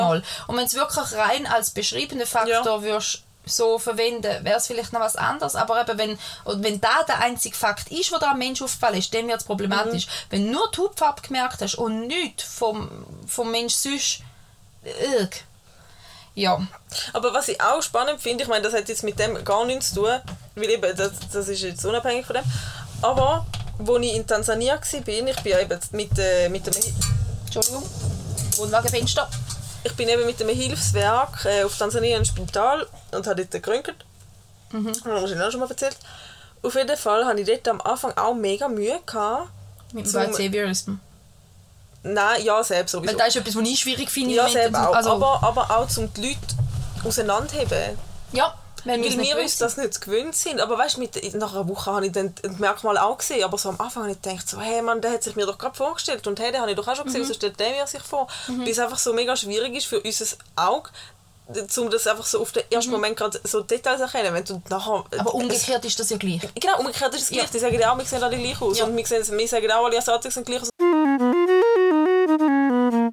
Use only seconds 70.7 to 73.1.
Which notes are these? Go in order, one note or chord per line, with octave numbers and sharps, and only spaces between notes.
F4
D#4
C#4
B3
F4
F#4
A#4
F#4
D#4
F#4
D#4
D#4
C#4
B3
A#3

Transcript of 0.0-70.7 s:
mal. Und wenn es wirklich rein als beschreibenden Faktor Ja. würdest so verwenden, wäre es vielleicht noch was anderes. Aber eben, wenn, wenn da der einzige Fakt ist, der da am Mensch aufgefallen ist, dann wird es problematisch. Mhm. Wenn du nur die Hautfarbe gemerkt hast und nichts vom, vom Mensch sonst, irg. Ja. Aber was ich auch spannend finde, ich meine, das hat jetzt mit dem gar nichts zu tun, weil eben, das, das ist jetzt unabhängig von dem, aber wo ich in Tansania war, ich bin eben mit, äh, mit dem, Entschuldigung. Wohnwagenfenster. Ich bin eben mit dem Hilfswerk äh, auf Tansania im Spital und habe dort geröntgt. Mhm. Das habe ich auch schon mal erzählt. Auf jeden Fall hatte ich dort am Anfang auch mega Mühe. Gehabt. Mit dem Saviorism. Nein, ja, selbst sowieso. Weil das ist etwas, was ich schwierig finde. ja, selbst auch. Also, aber, aber auch, um die Leute auseinanderheben. ja, wenn Weil nicht wir gewöhnt uns das nicht gewöhnt sind. Aber weißt, mit, nach einer Woche habe ich dann das Merkmal auch gesehen. Aber so am Anfang habe ich gedacht, so, hey Mann, der hat sich mir doch gerade vorgestellt. Und hey, den habe ich doch auch schon gesehen, Mhm. wieso stellt der mir sich vor? Weil es einfach so mega schwierig ist für unser Auge, um das einfach so auf den ersten Moment gerade so Details erkennen. Wenn du nachher, Mhm. Aber umgekehrt ist das ja gleich. Genau, umgekehrt ist es gleich. Ja. Die sagen ja auch, wir sehen alle gleich aus. Ja. Und wir, sehen, wir sagen auch, alle Asiaten sind gleich aus.